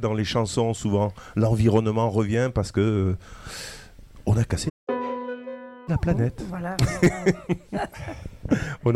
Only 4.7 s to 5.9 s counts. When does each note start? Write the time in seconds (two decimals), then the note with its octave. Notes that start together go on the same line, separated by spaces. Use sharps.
4.89 B3 C5
5.08 C5
5.28 B4
5.46 C5